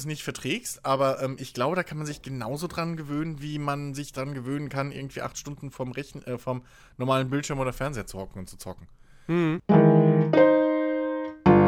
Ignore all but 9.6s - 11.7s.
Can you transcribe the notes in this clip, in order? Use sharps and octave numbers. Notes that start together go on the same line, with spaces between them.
D#3 E3 G#3
D#4 C5
G1 F4